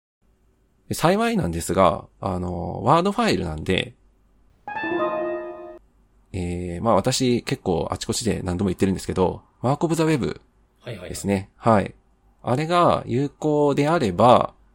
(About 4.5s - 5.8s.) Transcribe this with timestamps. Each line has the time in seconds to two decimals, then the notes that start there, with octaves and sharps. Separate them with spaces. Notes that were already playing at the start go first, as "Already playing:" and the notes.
4.68 G#5
4.76 A5
4.83 E4
4.91 F4
4.99 D#5